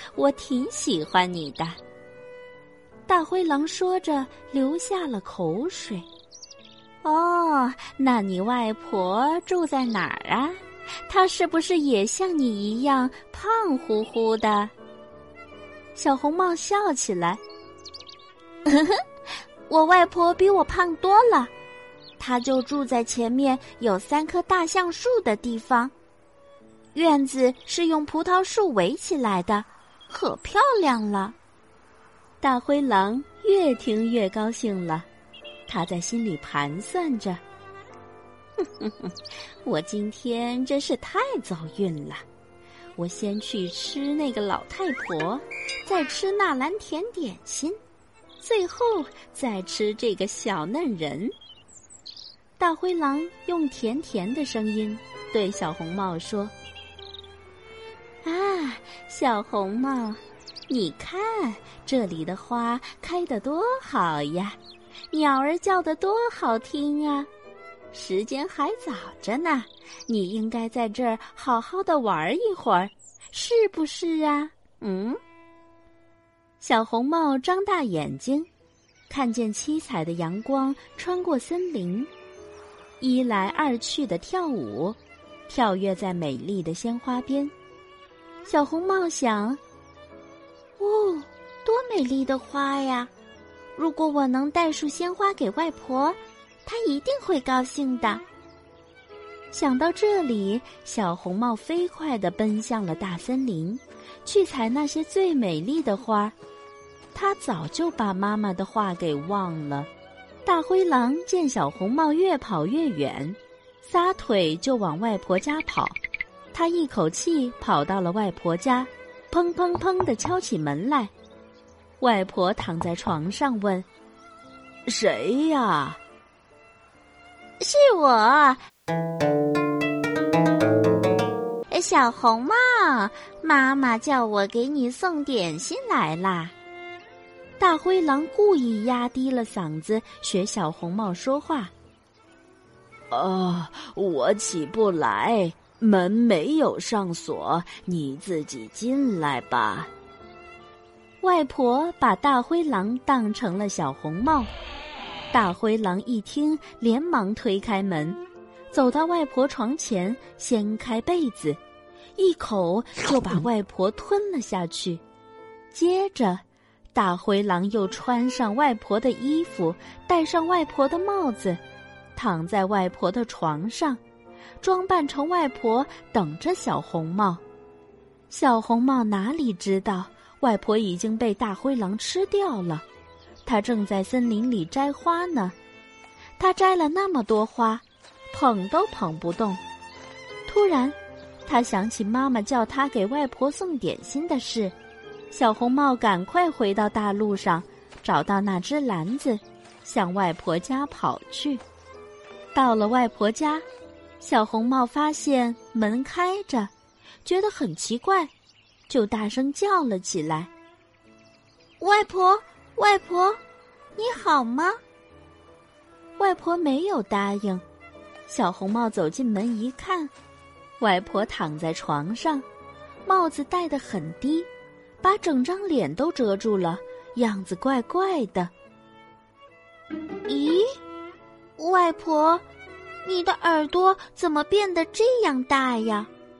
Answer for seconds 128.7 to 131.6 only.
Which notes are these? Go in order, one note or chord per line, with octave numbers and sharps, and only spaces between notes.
E3
D3
F4
E5
A#4
D#4
E3
D#4
A2
F2
F#3
A#3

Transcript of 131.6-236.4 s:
小红帽。妈妈叫我给你送点心来啦。”大灰狼故意压低了嗓子学小红帽说话。“啊，我起不来，门没有上锁，你自己进来吧。”外婆把大灰狼当成了小红帽，大灰狼一听，连忙推开门，走到外婆床前，掀开被子，一口就把外婆吞了下去。接着，大灰狼又穿上外婆的衣服，戴上外婆的帽子，躺在外婆的床上，装扮成外婆，等着小红帽。小红帽哪里知道？外婆已经被大灰狼吃掉了，他正在森林里摘花呢。他摘了那么多花，捧都捧不动。突然，他想起妈妈叫他给外婆送点心的事，小红帽赶快回到大路上，找到那只篮子，向外婆家跑去。到了外婆家，小红帽发现门开着，觉得很奇怪，就大声叫了起来：“外婆，外婆，你好吗？”外婆没有答应。小红帽走进门一看，外婆躺在床上，帽子戴得很低，把整张脸都遮住了，样子怪怪的。咦，外婆，你的耳朵怎么变得这样大呀？